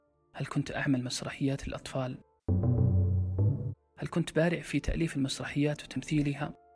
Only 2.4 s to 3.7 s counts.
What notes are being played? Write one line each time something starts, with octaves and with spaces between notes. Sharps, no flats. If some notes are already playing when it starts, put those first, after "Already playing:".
F#2
B2
F#2
G#2
C#3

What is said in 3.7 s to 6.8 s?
هل كنت بارع في تأليف المسرحيات وتمثيلها؟